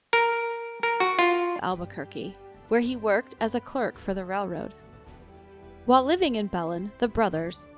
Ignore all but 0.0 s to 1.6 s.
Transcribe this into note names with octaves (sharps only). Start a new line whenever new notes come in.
A#4
A#4
F#4
F4